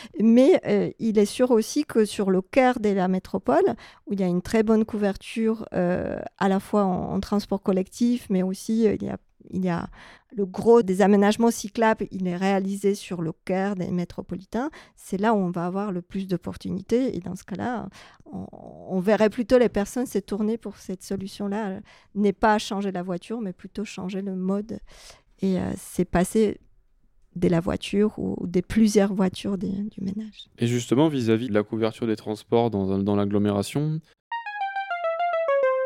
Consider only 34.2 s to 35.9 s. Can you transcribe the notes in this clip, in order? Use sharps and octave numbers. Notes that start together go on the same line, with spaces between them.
A#5
G#5
G5
G5
F5
E5
F5
E5
C#5
C5